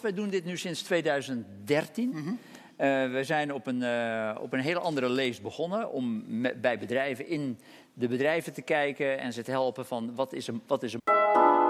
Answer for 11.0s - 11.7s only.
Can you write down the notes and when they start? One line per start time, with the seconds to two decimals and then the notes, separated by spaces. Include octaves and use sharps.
11.07 G#3 E5
11.34 B3 D4 F4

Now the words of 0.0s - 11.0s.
Wij doen dit nu sinds 2013. Mm -hmm. Uh, we zijn op een, uh, op een hele andere leest begonnen om bij bedrijven in de bedrijven te kijken en ze te helpen van wat is er, wat is er